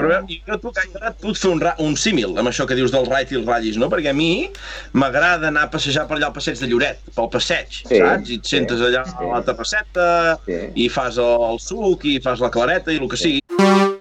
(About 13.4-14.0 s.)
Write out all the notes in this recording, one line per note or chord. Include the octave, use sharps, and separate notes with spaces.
F4
G3 F#4
G4